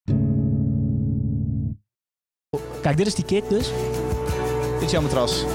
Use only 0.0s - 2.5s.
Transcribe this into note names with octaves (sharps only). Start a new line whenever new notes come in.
D#1 G#2 C#3 A3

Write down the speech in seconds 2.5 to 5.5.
Kijk, dit is die kick dus. Dit is jouw matras?